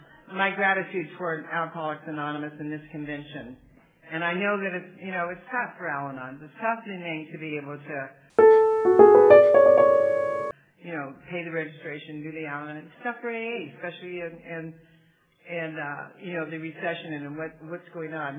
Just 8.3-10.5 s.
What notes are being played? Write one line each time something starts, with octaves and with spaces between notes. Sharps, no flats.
A4
F#4
G#4
B4
D5
C#5
D5
C#5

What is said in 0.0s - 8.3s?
my gratitude toward Alcoholics Anonymous and this convention. And I know that it's, you know, it's tough for Al-Anon. It's tough to be able to,